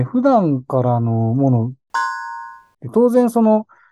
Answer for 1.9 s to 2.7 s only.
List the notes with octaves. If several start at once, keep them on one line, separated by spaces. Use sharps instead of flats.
A#5 C6 F#6 G#6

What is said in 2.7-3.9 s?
当然その、